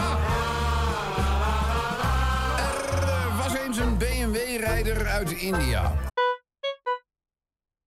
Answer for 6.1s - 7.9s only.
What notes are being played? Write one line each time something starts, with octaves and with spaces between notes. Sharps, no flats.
B4
C#5
B4